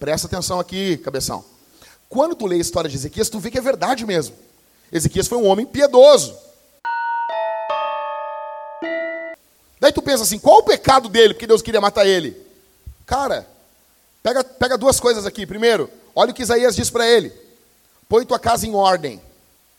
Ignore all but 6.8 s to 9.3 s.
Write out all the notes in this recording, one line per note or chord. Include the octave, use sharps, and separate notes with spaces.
A#5 F#6
E5 A5
D5 D#5 A5 C#6 D#6
E4 E5 B6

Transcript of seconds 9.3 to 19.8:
Daí tu pensa assim, qual o pecado dele, porque Deus queria matar ele? Cara, pega, pega duas coisas aqui. Primeiro, olha o que Isaías diz para ele: põe tua casa em ordem.